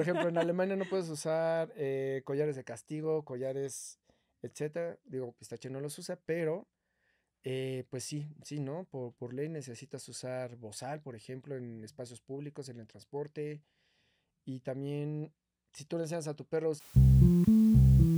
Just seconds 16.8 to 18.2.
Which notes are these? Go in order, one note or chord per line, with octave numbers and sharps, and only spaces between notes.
C2
F3
A3
C2
E3